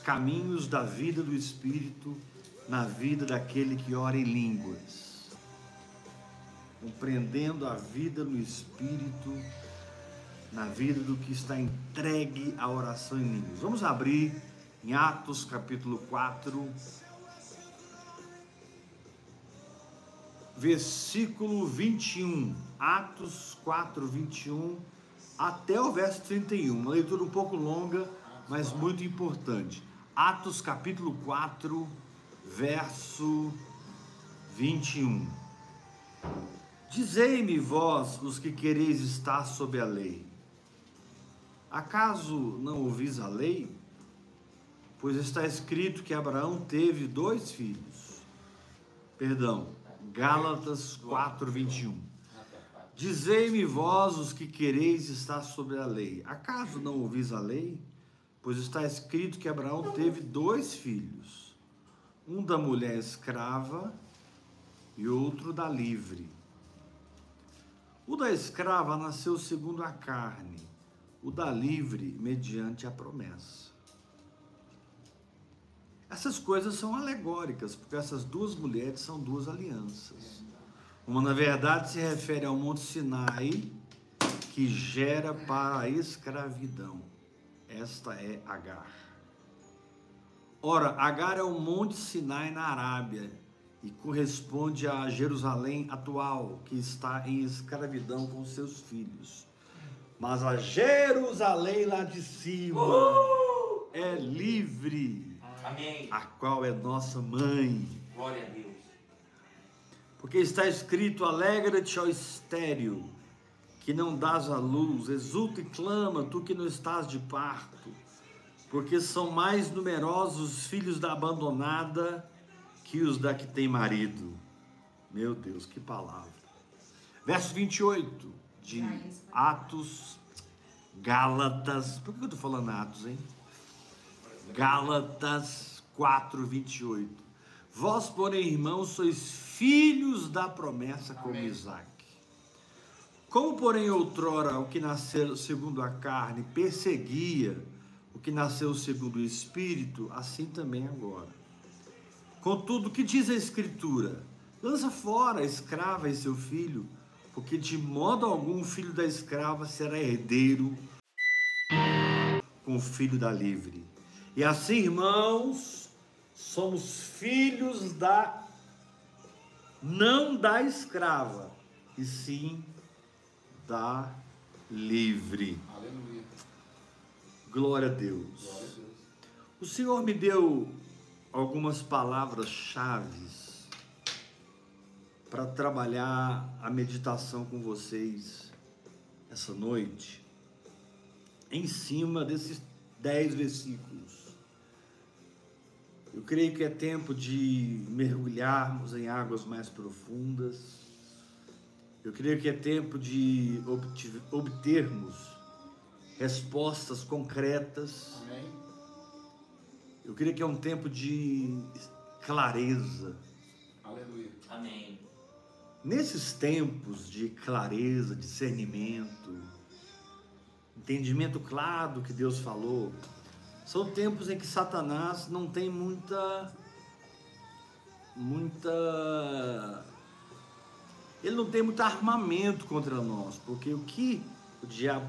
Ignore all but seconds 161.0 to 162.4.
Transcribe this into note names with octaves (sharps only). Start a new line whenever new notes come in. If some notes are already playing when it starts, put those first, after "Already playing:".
B6
D#3 G3 A#5